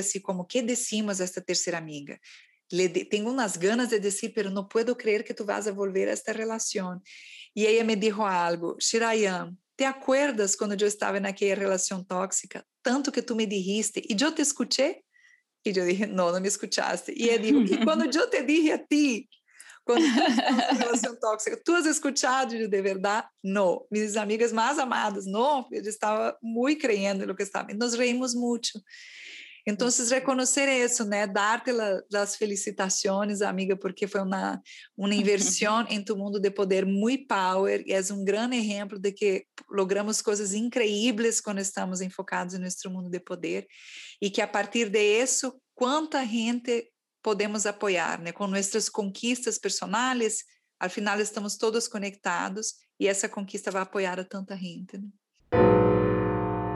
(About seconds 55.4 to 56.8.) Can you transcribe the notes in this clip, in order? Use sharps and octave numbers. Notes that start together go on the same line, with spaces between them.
A#1 G#2 F#3 B4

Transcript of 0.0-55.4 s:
assim como que decimos esta terceira amiga. Le tenho umas ganas de dizer, pero não puedo creer que tu vas a volver a esta relação. E ela me disse algo, Shirayan, te acuerdas quando eu estava naquela relação tóxica? tanto que tu me dijiste e eu te escutei? E eu disse, não, não me escutaste. E ele disse, quando eu te dije a ti, quando relação tóxica, tu has escutado de verdade? Não. Minhas amigas mais amadas, não, eu estava muito creyendo no que estava. Nos reímos muito. Então, reconhecer isso, né? Dar-te as felicitações, amiga, porque foi uma, uma inversão em tu mundo de poder muito power e é um grande exemplo de que logramos coisas incríveis quando estamos enfocados em nosso mundo de poder e que a partir de isso, quanta gente podemos apoiar, né? Com nossas conquistas personais, al final estamos todos conectados e essa conquista vai apoiar a tanta gente, né?